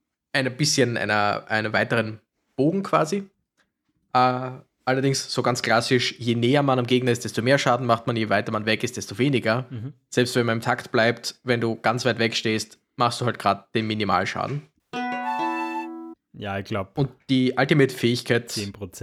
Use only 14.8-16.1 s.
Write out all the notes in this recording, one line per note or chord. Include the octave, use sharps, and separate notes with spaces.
B3 B4
C#5
A5
E4